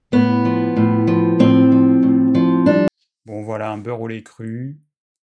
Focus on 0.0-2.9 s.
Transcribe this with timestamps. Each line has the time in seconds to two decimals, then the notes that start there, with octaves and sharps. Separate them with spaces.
0.12 A2 B3
0.45 F3
0.77 A2
1.07 F3
1.39 A2 C4
1.72 F3
2.03 A2
2.35 F3
2.66 G3 D4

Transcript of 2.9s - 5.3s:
Bon, voilà, un beurre au lait cru,